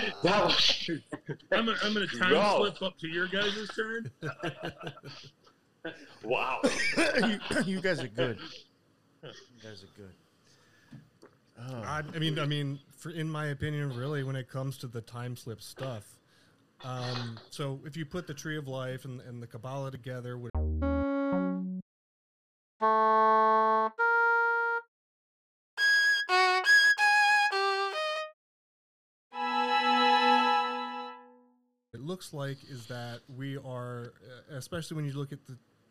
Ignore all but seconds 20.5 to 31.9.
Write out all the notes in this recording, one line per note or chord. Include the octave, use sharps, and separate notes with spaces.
D#2
C#4
F#3
A3
A#4
G#6
F#4
G#6
G#5
G4
D#5
B3 G#5 A5 B5 E6